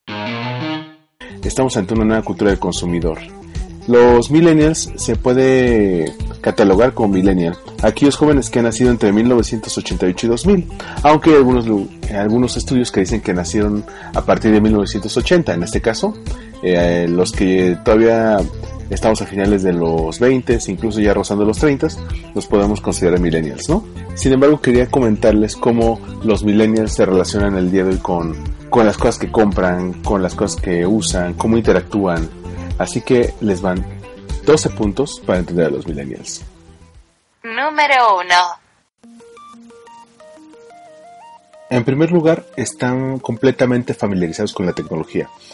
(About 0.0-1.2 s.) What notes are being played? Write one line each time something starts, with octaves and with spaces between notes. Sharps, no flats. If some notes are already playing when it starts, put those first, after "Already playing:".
G#2
A#2
B2
D#3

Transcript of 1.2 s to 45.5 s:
estamos ante una nueva cultura del consumidor los millennials se puede catalogar como millennial, aquellos jóvenes que han nacido entre 1988 y 2000, aunque hay algunos, algunos estudios que dicen que nacieron a partir de 1980, en este caso, eh, los que todavía estamos a finales de los 20, incluso ya rozando los 30, los podemos considerar millennials, ¿no? Sin embargo, quería comentarles cómo los millennials se relacionan el día de hoy con, con las cosas que compran, con las cosas que usan, cómo interactúan, Así que les van 12 puntos para entender a los millennials. Número 1. En primer lugar, están completamente familiarizados con la tecnología.